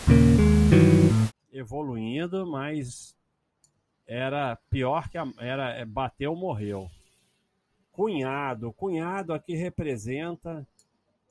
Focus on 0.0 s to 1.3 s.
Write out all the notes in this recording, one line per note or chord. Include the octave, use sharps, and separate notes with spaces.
D#2 A#2 C#3 A#3
D#2 G#3
G2 D#3 E3 F#3
A2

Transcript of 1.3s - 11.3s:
evoluindo, mas era pior que a, era é, bateu, morreu. Cunhado, cunhado aqui representa